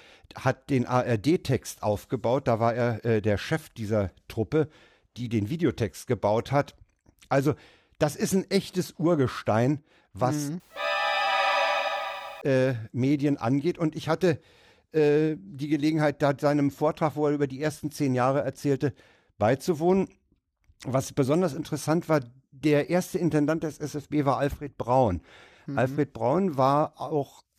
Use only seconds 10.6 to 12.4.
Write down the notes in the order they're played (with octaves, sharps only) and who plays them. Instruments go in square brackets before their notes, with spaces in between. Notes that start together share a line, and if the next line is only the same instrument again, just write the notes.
[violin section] D5 E5 G5 G#5 B5 D#6